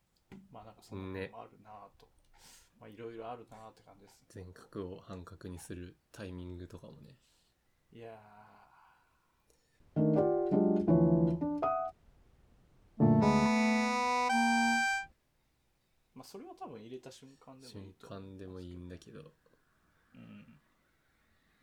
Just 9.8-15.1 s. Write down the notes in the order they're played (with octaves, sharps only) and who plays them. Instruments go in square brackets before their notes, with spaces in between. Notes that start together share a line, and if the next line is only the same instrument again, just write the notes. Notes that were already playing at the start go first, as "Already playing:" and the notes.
[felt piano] D#3 A3 D4
F4 G4 D5 F#5
F#3 G#3 D4 F4 G4
D2 E3 F3 C#5
D4
E5 F#5 D#6
[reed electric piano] F#2 A#2 D3 [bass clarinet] A3
[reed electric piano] D2 G#3 [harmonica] B3
[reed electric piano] B5
[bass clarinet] A#3 [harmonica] G5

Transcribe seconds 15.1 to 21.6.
まあそれは多分入れた瞬間でもい瞬い間でもいいんだけど、うん。